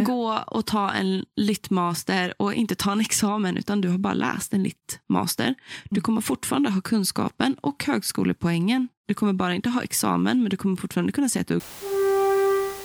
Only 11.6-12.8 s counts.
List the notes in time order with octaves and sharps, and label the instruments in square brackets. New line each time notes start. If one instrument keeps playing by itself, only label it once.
[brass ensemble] G4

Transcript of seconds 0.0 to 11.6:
gå och ta en littmaster och inte ta en examen, utan du har bara läst en littmaster. Du kommer fortfarande ha kunskapen och högskolepoängen. Du kommer bara inte ha examen, men du kommer fortfarande kunna säga att du har